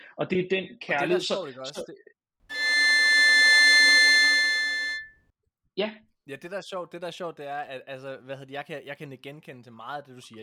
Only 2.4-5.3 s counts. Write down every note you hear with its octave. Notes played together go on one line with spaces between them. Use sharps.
A6 C7